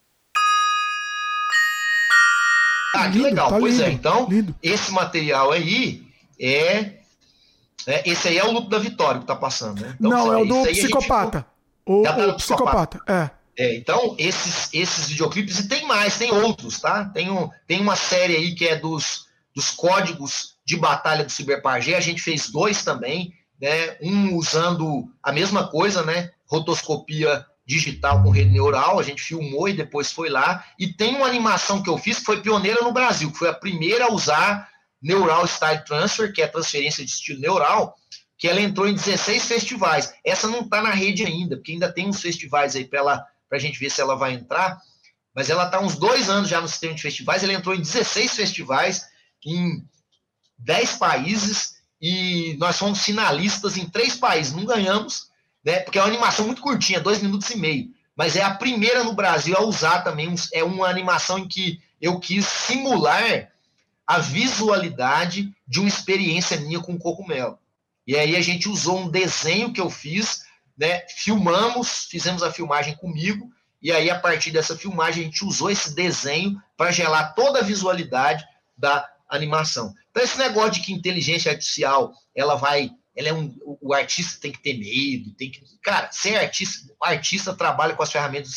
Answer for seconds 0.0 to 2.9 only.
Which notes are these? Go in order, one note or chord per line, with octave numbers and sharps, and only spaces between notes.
D#6 G#6 D#7
D#6 A#6 F#7
D6 F6 F#6 A#6 G7